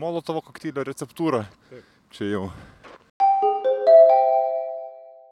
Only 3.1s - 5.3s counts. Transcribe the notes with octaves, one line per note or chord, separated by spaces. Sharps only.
G5
G#4
C5
E5
G5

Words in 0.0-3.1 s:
Molotovo kokteilio receptūrą. Taip. Čia jau,